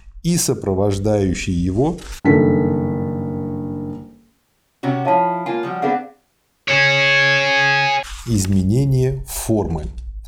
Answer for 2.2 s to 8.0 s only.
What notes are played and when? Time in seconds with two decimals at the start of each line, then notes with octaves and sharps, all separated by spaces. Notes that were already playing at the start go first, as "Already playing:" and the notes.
2.25 F#1 G2 D#3 A4 B6
4.83 C3 C#4 F#4
5.05 F3 E4 C#5 F5 A5
5.46 A#3 F4 G#5
5.63 F3 G3 F#4
5.82 B3 C4 D4 G#4 F5 F#5
6.68 G#4 C#5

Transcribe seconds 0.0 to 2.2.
и сопровождающий его